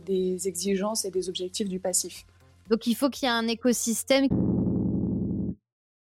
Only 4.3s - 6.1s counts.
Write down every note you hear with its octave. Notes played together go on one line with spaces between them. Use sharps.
B1 F2 G#2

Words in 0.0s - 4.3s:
des exigences et des objectifs du passif. Donc il faut qu'il y ait un écosystème